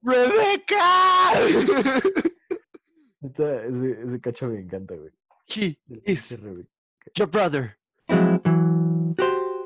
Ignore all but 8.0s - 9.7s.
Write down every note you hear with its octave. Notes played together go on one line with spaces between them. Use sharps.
F3 F#3 G#3 C4 E4
E3 F#3
F#4 G4 C5